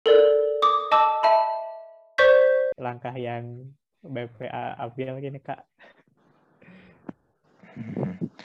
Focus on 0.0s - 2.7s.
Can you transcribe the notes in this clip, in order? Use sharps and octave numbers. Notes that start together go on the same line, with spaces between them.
A4 A#4 D5
D6 D#6
D#5 A5 D6 E6
E5 A5 B5
C5 D5 C#6 G6 B6